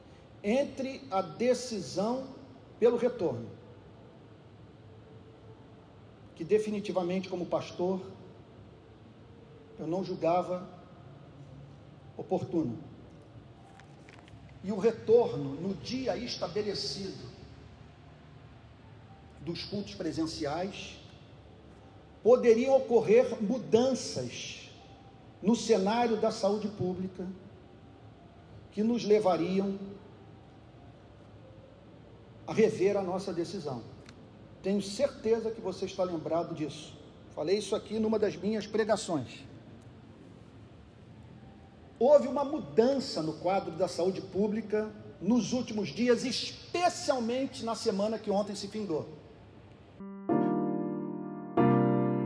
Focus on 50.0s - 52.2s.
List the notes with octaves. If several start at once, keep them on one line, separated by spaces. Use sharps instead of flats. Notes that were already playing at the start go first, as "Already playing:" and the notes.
Already playing: G3
D#3 G3 A#3 D4 F4
C3 G3 A#3 D4 F4